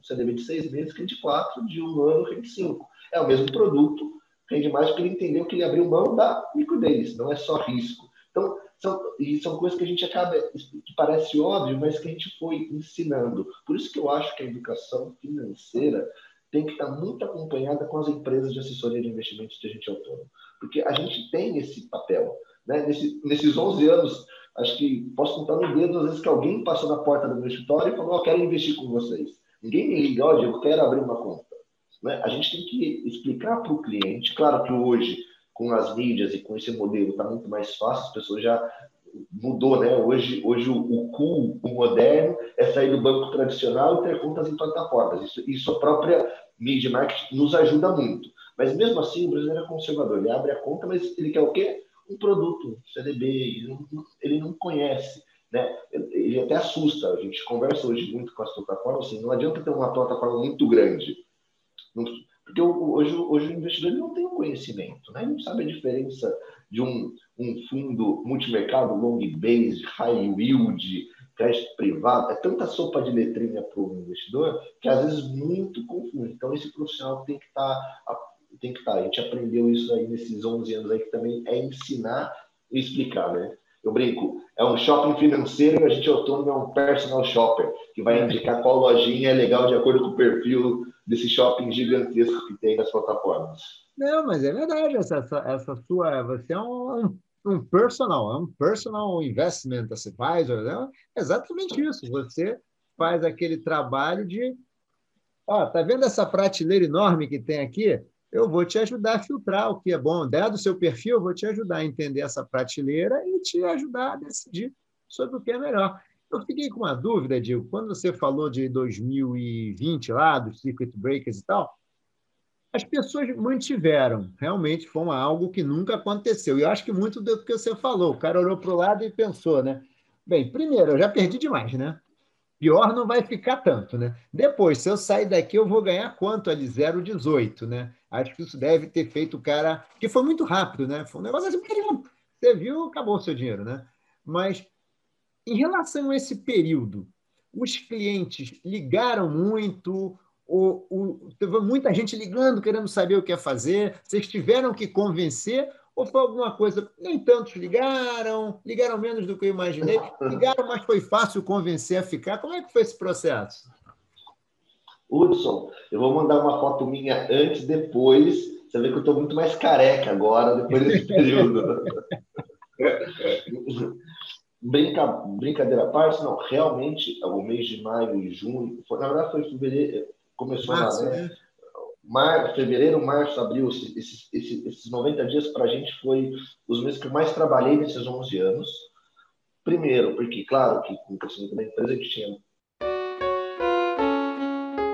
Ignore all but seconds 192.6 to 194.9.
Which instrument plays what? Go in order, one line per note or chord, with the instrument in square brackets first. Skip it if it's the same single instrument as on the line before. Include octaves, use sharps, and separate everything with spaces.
[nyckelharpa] F#4 [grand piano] D5
[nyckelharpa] F#4 [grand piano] C#5
[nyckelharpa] F4 [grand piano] B4
[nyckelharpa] C#4 [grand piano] A4
[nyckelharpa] C#4
[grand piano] G#4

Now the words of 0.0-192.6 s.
CDB de seis meses rende 4%, de um ano rende 5%. É o mesmo produto, rende mais porque ele entendeu que ele abriu mão da liquidez, não é só risco. Então, são, e são coisas que a gente acaba, que parece óbvio, mas que a gente foi ensinando. Por isso que eu acho que a educação financeira tem que estar muito acompanhada com as empresas de assessoria de investimentos de agente autônomo. Porque a gente tem esse papel. Né? Nesse, nesses 11 anos, acho que posso contar no dedo, às vezes, que alguém passou na porta do meu escritório e falou: Eu quero investir com vocês. Ninguém me liga, olha, eu quero abrir uma conta. Né? A gente tem que explicar para o cliente. Claro que hoje, com as mídias e com esse modelo, está muito mais fácil, as pessoas já mudou, né? Hoje, hoje o, o cool, o moderno, é sair do banco tradicional e ter contas em plataformas. Isso, isso a própria mídia marketing nos ajuda muito. Mas mesmo assim, o brasileiro é conservador. Ele abre a conta, mas ele quer o quê? Um produto, CDB. Ele não, ele não conhece. Né? Ele até assusta. A gente conversa hoje muito com as plataformas. Assim, não adianta ter uma plataforma muito grande. Porque hoje, hoje o investidor não tem o conhecimento. Né? Ele não sabe a diferença de um, um fundo multimercado, long base, high yield, crédito privado, é tanta sopa de letrinha para o investidor que às vezes muito confunde. Então esse profissional tem que estar tá, tem que estar. Tá. A gente aprendeu isso aí nesses 11 anos aí que também é ensinar e explicar, né? Eu brinco, é um shopping financeiro e a gente autônomo é um personal shopper que vai indicar qual lojinha é legal de acordo com o perfil desse shopping gigantesco que tem nas plataformas. Não, mas é verdade essa, essa, essa sua, você é um, um personal, é um personal investment advisor, né? É exatamente isso. Você faz aquele trabalho de, ó, tá vendo essa prateleira enorme que tem aqui? Eu vou te ajudar a filtrar o que é bom. Dado o seu perfil, eu vou te ajudar a entender essa prateleira e te ajudar a decidir sobre o que é melhor. Eu fiquei com uma dúvida, Diego, quando você falou de 2020 lá, dos circuit breakers e tal, as pessoas mantiveram. Realmente foi algo que nunca aconteceu. E eu acho que muito do que você falou. O cara olhou para o lado e pensou, né? Bem, primeiro, eu já perdi demais, né? Pior não vai ficar tanto, né? Depois, se eu sair daqui, eu vou ganhar quanto ali? 0,18, né? Acho que isso deve ter feito o cara. Que foi muito rápido, né? Foi um negócio assim. Você viu, acabou o seu dinheiro, né? Mas, em relação a esse período, os clientes ligaram muito, o, o, teve muita gente ligando, querendo saber o que é fazer. Vocês tiveram que convencer ou foi alguma coisa? Nem tantos ligaram, ligaram menos do que eu imaginei. Ligaram, mas foi fácil convencer a ficar. Como é que foi esse processo? Hudson, eu vou mandar uma foto minha antes, depois. Você vê que eu estou muito mais careca agora, depois desse período. Brinca, brincadeira à parte, não, realmente, o mês de maio e junho, foi, na verdade foi fevereiro, começou março, lá, né? Mar, fevereiro, março, abril, esse, esse, esse, esses 90 dias para a gente foi os meses que eu mais trabalhei nesses 11 anos. Primeiro, porque, claro, que com o crescimento da empresa a gente tinha